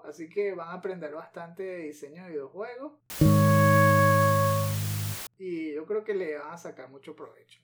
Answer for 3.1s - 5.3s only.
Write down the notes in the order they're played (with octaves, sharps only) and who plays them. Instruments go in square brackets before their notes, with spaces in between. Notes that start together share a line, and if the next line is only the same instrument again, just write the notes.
[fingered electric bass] G#2 D#3 [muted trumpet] C#5